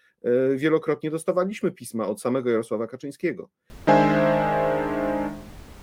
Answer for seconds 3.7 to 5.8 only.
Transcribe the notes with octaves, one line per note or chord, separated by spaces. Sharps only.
D#3 G#3 D4 C5 E5 G#5